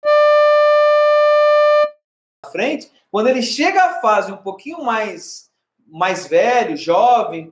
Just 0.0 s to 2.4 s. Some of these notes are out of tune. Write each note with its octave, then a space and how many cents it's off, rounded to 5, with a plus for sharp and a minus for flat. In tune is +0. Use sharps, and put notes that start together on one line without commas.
D5 +25